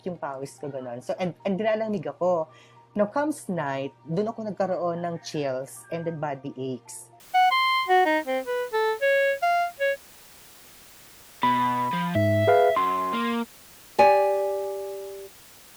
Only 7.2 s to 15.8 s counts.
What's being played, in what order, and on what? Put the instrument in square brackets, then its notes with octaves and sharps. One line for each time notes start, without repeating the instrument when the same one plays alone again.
[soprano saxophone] F#5
C6
F#4
D#4
C4
B4
A4
C#5
F5
C#5
[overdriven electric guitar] B2 [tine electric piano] B5
[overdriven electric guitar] F3
[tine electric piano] G#2 [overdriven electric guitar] E5
[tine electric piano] G#4 B4 F5
[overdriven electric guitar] F#2 [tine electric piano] C6
[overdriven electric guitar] A#3
[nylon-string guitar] G4 D5 G#5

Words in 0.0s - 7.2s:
yung pawis ko ganun. So and and dinalamig ako. Now comes night, doon ako nagkaroon ng chills and then body aches.